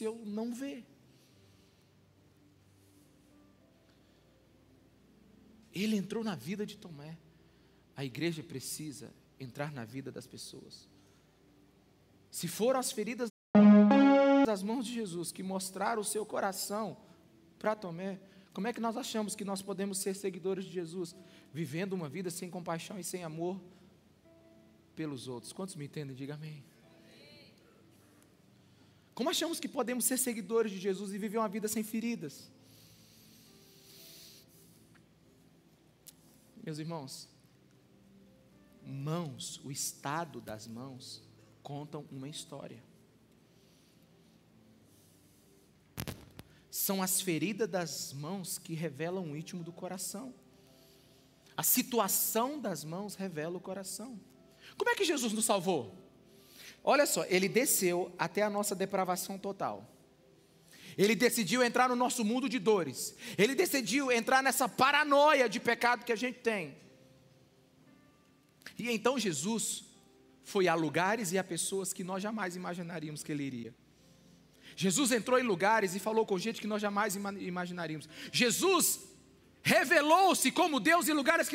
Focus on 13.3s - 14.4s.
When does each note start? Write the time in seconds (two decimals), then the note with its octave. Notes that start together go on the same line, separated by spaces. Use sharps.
13.55 G#3
13.91 C#4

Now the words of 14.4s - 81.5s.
das mãos de Jesus que mostraram o seu coração para Tomé, como é que nós achamos que nós podemos ser seguidores de Jesus, vivendo uma vida sem compaixão e sem amor pelos outros? Quantos me entendem? Diga amém. Como achamos que podemos ser seguidores de Jesus e viver uma vida sem feridas? Meus irmãos, mãos, o estado das mãos, contam uma história. são as feridas das mãos que revelam o íntimo do coração. A situação das mãos revela o coração. Como é que Jesus nos salvou? Olha só, ele desceu até a nossa depravação total. Ele decidiu entrar no nosso mundo de dores. Ele decidiu entrar nessa paranoia de pecado que a gente tem. E então Jesus foi a lugares e a pessoas que nós jamais imaginaríamos que ele iria. Jesus entrou em lugares e falou com gente que nós jamais imaginaríamos. Jesus revelou-se como Deus em lugares que